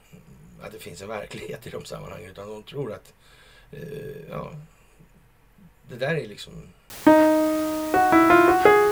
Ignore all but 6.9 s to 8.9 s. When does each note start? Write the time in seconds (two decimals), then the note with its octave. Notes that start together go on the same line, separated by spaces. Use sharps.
7.07 D#4
7.94 F#4
8.12 E4
8.30 F4
8.48 F#4
8.65 G#4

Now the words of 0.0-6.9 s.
att det finns en verklighet i de sammanhangen. Utan de tror att eh, ja, det där är liksom